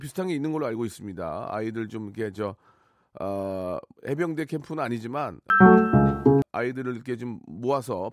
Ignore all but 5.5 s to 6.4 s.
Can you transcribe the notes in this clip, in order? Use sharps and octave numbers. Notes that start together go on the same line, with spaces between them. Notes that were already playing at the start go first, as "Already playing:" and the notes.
Already playing: E6 G6
F#3 A3
C#2
C#3